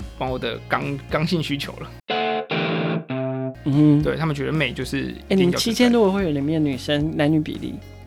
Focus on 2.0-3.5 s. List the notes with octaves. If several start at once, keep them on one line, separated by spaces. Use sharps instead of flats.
A4 C5 F#5
A2 D3 E3 G4 A#4 G5
C3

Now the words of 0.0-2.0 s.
胞的刚刚性需求了。